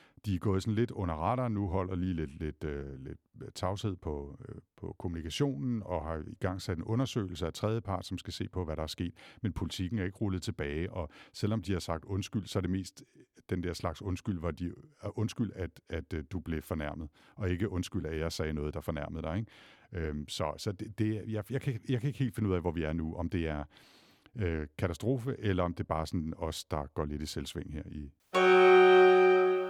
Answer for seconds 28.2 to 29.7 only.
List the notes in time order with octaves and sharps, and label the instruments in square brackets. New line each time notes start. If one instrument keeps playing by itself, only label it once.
[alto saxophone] F#3 [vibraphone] F#4 [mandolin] C#5 [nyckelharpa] D#5 G5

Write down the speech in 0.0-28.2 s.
de er gået sådan lidt under radaren nu, holder lige lidt, lidt, øh, lidt øh, tavshed på, øh, på kommunikationen og har i gang sat en undersøgelse af tredjepart, som skal se på, hvad der er sket. Men politikken er ikke rullet tilbage, og selvom de har sagt undskyld, så er det mest øh, den der slags undskyld, hvor de er undskyld, at, at du blev fornærmet, og ikke undskyld, at jeg sagde noget, der fornærmede dig. Ikke? Øhm, så så det, det, jeg, jeg, kan, jeg kan ikke helt finde ud af, hvor vi er nu, om det er øh, katastrofe, eller om det bare sådan os, der går lidt i selvsving her i,